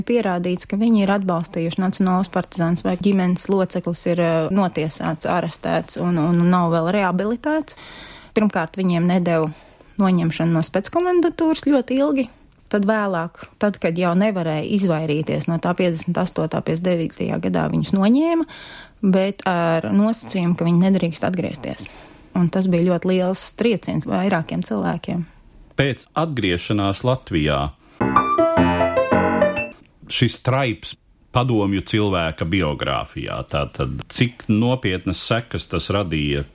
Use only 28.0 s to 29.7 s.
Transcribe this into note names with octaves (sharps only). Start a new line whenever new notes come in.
C2
D6
E4
F2
E5
C5
F#1
D5
E7